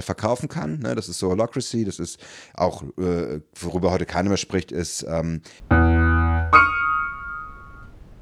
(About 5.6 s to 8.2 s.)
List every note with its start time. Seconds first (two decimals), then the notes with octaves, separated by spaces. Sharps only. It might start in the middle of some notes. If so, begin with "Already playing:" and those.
5.71 E2
6.53 C#6 D#6 F6 C#7 D#7